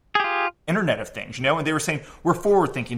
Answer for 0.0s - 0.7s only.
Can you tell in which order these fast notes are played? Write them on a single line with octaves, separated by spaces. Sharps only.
G#4 G4 F4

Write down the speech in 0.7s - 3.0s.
Internet of Things." You know, and they were saying we're forward thinking.